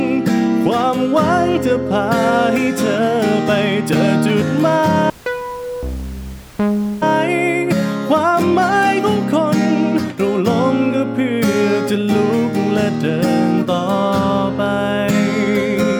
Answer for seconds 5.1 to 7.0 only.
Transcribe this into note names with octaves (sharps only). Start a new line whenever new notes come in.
B4
C2
G#3